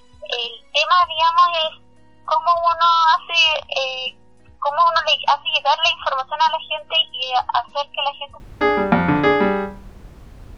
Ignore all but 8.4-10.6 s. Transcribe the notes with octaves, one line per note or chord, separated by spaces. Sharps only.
D4 G#4
G3
F2
D3
D4 G#4
G3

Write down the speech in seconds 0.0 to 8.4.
el tema, digamos, es cómo uno hace, eh, cómo uno le hace llegar la información a la gente y hacer que la gente